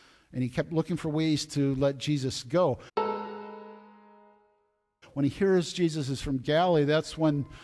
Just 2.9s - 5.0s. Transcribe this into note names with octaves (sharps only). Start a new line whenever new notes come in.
G#3 A4 B4 A#5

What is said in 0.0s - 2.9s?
And he kept looking for ways to let Jesus go.